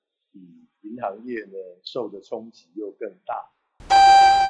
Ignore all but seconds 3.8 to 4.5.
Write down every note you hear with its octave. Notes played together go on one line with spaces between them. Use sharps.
G5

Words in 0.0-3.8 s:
比银行业呢受的冲击又更大。